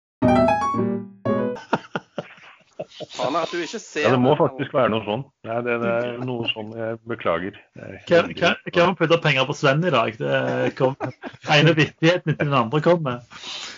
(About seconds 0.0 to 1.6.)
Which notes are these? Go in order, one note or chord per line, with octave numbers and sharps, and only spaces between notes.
E2 B2 G3 D#5
G5
E5
G#5
C#6
A#2 G3
B2 G#3 C#5
B4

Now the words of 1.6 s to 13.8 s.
Faen at du ikke ser Ja, det må faktisk være noe sånn. Nei, det, det er noe sånn. Jeg beklager. Hvem har putta penger på Sven i dag? Det kom, ene vittigheten etter den andre kommer.